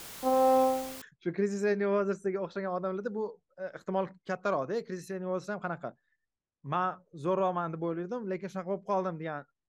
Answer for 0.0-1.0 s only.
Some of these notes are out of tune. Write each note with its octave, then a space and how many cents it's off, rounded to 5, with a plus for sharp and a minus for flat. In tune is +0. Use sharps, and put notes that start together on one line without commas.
C4 -5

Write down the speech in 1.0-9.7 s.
shu кризис среднего возрастga o'xshagan odamlarda bu ehtimol kattaroqda кризис среднего возраста ham qanaqa? Man zo'rroqman deb o'ylardim lekin shunaqa bo'lib qoldim degan